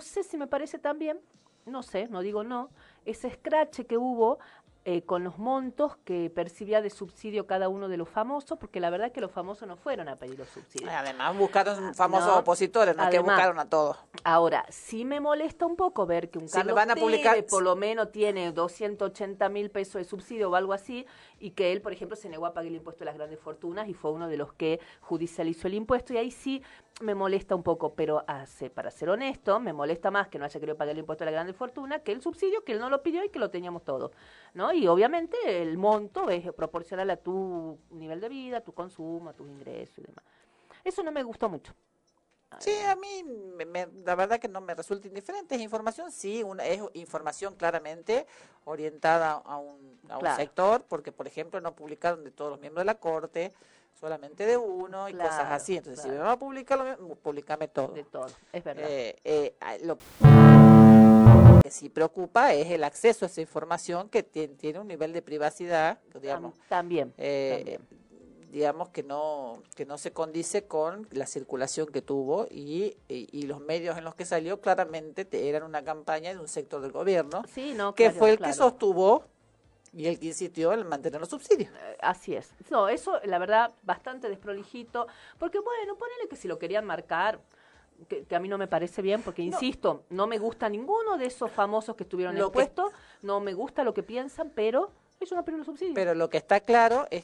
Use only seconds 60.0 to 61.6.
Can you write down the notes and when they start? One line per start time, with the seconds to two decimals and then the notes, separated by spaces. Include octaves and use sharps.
60.24 A2 D3
61.25 F2 A#2
61.45 A#2